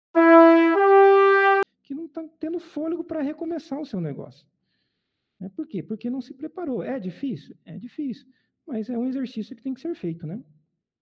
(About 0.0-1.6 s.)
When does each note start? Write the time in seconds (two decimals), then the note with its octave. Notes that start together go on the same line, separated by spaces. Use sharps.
0.17 E4
0.76 G4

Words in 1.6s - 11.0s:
que não estão tendo fôlego para recomeçar o seu negócio. Né? Por quê? Porque não se preparou. É difícil? É difícil. Mas é um exercício que tem que ser feito, né?